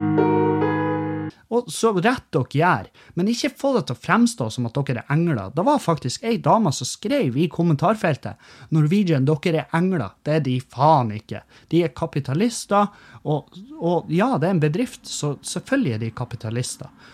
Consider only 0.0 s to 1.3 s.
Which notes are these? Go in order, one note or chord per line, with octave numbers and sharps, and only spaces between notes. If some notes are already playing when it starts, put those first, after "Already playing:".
Already playing: G#2 D#3
F#4 A#4
G#4 B4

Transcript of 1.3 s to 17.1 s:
Og så rett dere gjør. Men ikke få det til å fremstå som at dere er engler. Det var faktisk ei dame som skrev i kommentarfeltet Norwegian, dere er engler. Det er de faen ikke. De er kapitalister. Og, og ja, det er en bedrift, så selvfølgelig er de kapitalister.